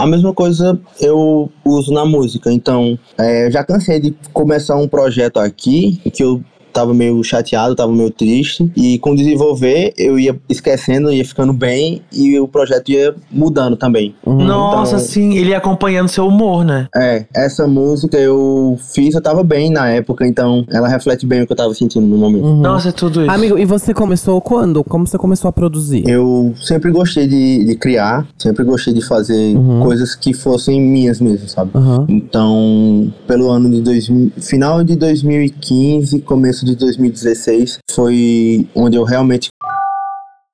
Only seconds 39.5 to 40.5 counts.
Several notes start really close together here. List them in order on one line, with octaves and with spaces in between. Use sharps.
D6 F#5 G5 F#6